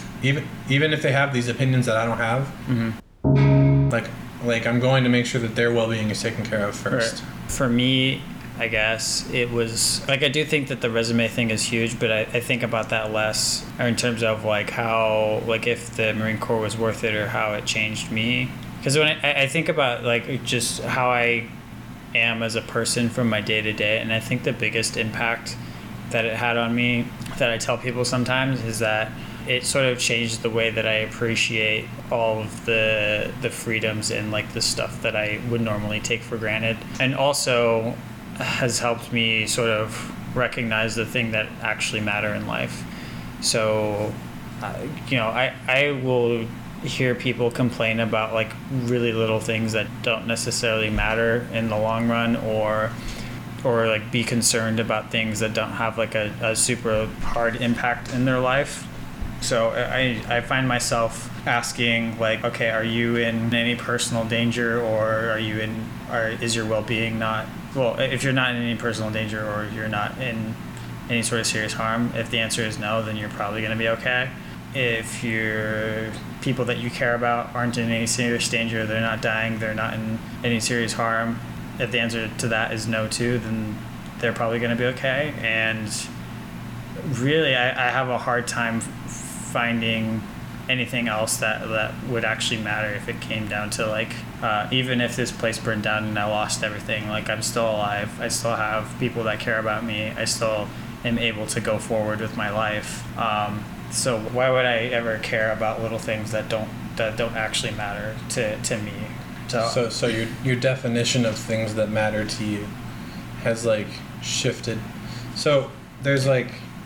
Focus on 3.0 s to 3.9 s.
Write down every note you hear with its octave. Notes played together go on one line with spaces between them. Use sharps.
C#2